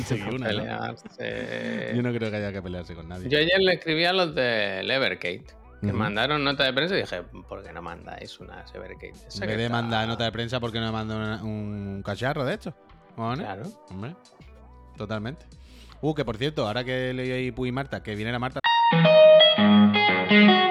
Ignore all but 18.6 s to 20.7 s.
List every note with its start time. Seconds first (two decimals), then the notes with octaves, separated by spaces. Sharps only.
18.66 A#5
18.92 E3
19.05 D#5
19.40 E5
19.58 G#2
19.95 G#4
20.08 F#2
20.31 G#3
20.48 F#4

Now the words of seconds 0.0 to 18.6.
No pelearse. Yo no creo que haya que pelearse con nadie. Yo ayer le escribí a los de Levercate, que mandaron nota de prensa y dije, ¿por qué no mandáis una Levercate? Esa En que vez de está- mandar nota de prensa, ¿por qué no me mandan un cacharro de esto? Claro. Hombre, totalmente. Uh, que por cierto, ahora que leí ahí Puy y Marta, que viene la Marta